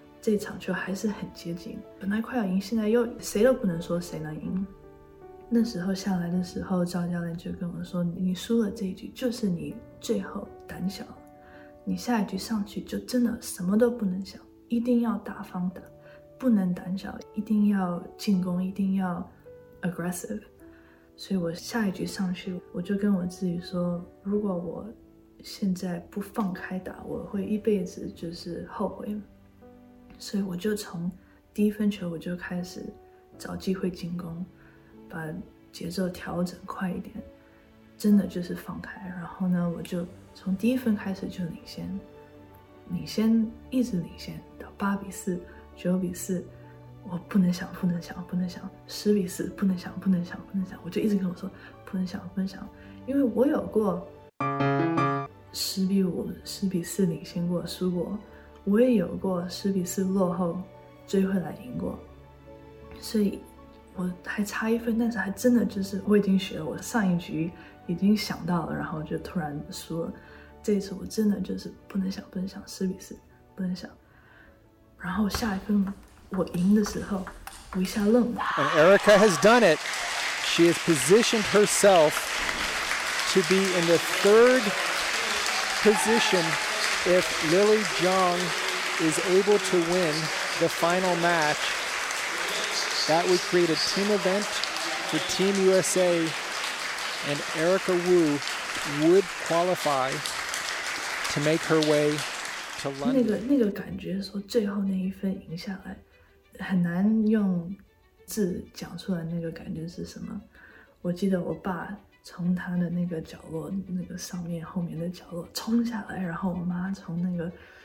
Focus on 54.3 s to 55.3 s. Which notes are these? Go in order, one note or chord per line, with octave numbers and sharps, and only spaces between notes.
C#3 D6
C#3
E3
C#3 D6